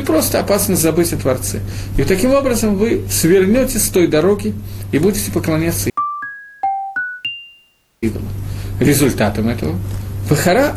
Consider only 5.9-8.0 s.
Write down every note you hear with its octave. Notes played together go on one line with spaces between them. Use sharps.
D6
G#6
G5
F#6
F7